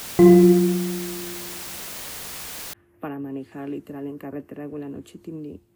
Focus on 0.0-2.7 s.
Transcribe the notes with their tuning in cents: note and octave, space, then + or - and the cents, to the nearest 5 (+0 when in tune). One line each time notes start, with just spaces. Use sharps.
F#3 -25 F4 +0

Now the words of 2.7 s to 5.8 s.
para manejar literal en carretera o en la noche. Tiene